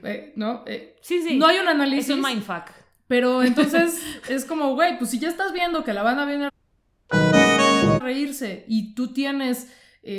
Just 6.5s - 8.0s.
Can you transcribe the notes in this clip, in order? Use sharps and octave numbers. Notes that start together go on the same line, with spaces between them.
B1 D#3 B4 F#6
G#3 A#3 C#4 F#4 D#5
C#5
C#2 A#2 D#3